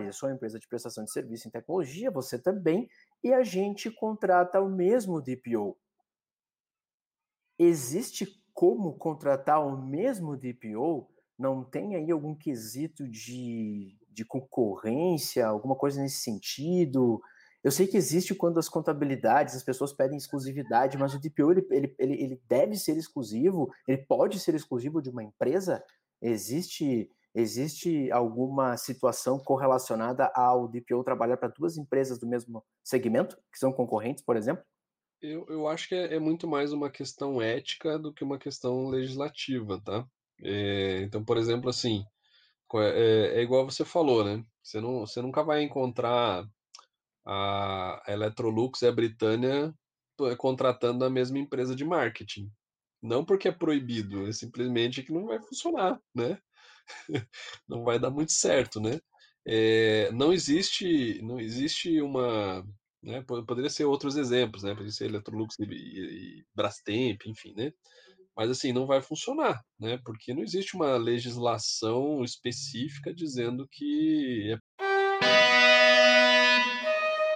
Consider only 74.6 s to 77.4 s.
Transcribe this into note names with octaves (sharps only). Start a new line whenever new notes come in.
G4
B3 D#5
D#5